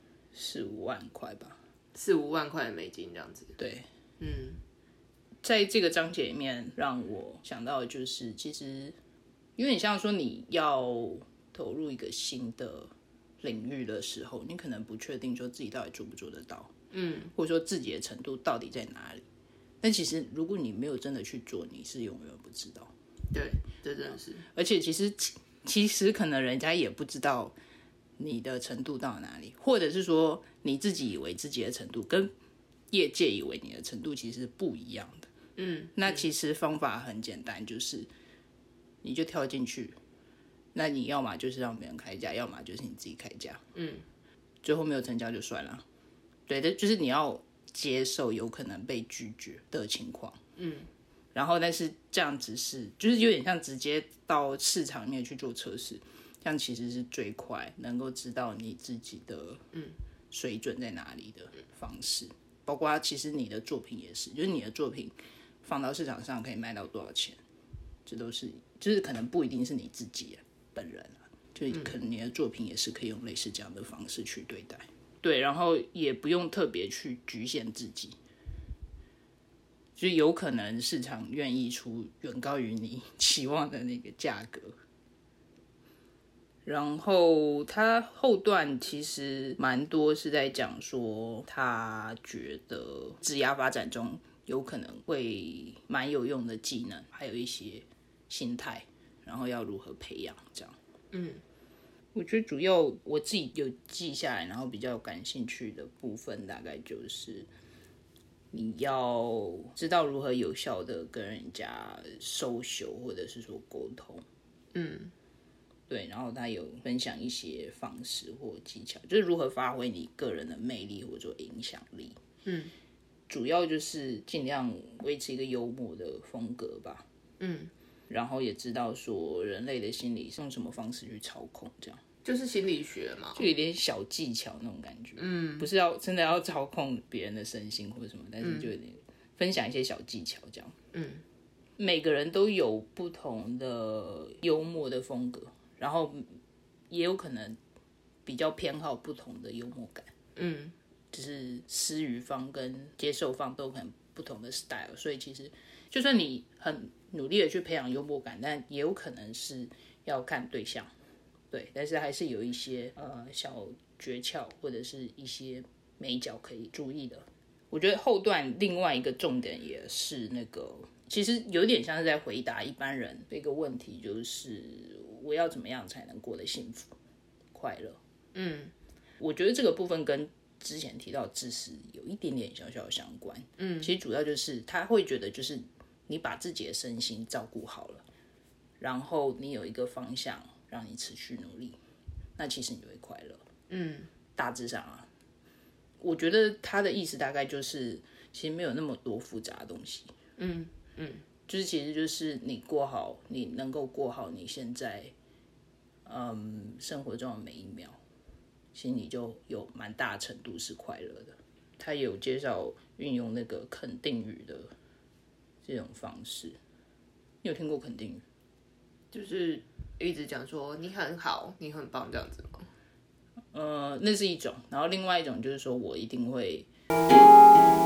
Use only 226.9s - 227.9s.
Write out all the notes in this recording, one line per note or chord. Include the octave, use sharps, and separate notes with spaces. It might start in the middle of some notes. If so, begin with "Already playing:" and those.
Already playing: E3 A#4
G3 A#3 C#4 G#4
E3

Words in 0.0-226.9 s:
四五万块吧。四五万块的美金这样子。对，嗯，在这个章节里面，让我想到的就是，其实有点像说你要投入一个新的领域的时候，你可能不确定说自己到底做不做得到，嗯，或者说自己的程度到底在哪里。但其实如果你没有真的去做，你是永远不知道。对，这真的是。而且其实其其实可能人家也不知道你的程度到哪里，或者是说你自己以为自己的程度跟业界以为你的程度其实是不一样的。嗯，那其实方法很简单，就是你就跳进去，那你要么就是让别人开价，要么就是你自己开价。嗯，最后没有成交就算了。对的，就是你要接受有可能被拒绝的情况。嗯，然后但是这样子是，就是有点像直接到市场里面去做测试，这样其实是最快能够知道你自己的嗯水准在哪里的方式。包括其实你的作品也是，就是你的作品放到市场上可以卖到多少钱，这都是就是可能不一定是你自己本人，就可能你的作品也是可以用类似这样的方式去对待。对，然后也不用特别去局限自己，就有可能市场愿意出远高于你 期望的那个价格。然后他后段其实蛮多是在讲说，他觉得职涯发展中有可能会蛮有用的技能，还有一些心态，然后要如何培养这样。嗯，我觉得主要我自己有记下来，然后比较感兴趣的部分，大概就是你要知道如何有效的跟人家收修，或者是说沟通。嗯，对，然后他有分享一些方式或技巧，就是如何发挥你个人的魅力或者说影响力。嗯，主要就是尽量维持一个幽默的风格吧。嗯，然后也知道说人类的心理是用什么方式去操控，这样就是心理学嘛。就有点小技巧那种感觉。嗯，不是要真的要操控别人的身心或者什么，但是就有点分享一些小技巧这样。嗯，每个人都有不同的幽默的风格，然后也有可能比较偏好不同的幽默感。嗯，就是施予方跟接受方都可能不同的 style，所以其实 就算你很努力的去培养幽默感，但也有可能是要看对象，对，但是还是有一些呃小诀窍或者是一些美角可以注意的。我觉得后段另外一个重点也是那个，其实有点像是在回答一般人的一个问题，就是我要怎么样才能过得幸福快乐？嗯，我觉得这个部分跟之前提到知识有一点点小小相关。嗯，其实主要就是他会觉得，就是你把自己的身心照顾好了，然后你有一个方向让你持续努力，那其实你就会快乐。嗯，大致上啊，我觉得他的意思大概就是，其实没有那么多复杂的东西。嗯嗯，就是其实就是你过好，你能够过好你现在，嗯，生活中的每一秒，其实你就有蛮大程度是快乐的。他有介绍运用那个肯定语的这种方式，你有听过肯定语？就是一直讲说你很好，你很棒这样子吗？呃，那是一种，然后另外一种就是说我一定会